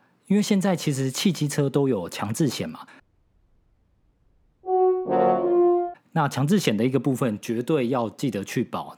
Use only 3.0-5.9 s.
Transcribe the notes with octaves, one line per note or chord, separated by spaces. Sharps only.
F#4
F#2 D3 F3 F#3 A#3 C#5
F4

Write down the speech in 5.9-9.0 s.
那强制险的一个部分，绝对要记得去保。